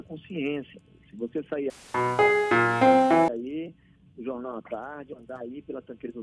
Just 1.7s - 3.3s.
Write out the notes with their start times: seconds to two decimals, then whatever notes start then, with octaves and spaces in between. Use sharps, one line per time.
1.94 B2
2.19 G#4
2.51 A#2
2.81 C4
3.11 E3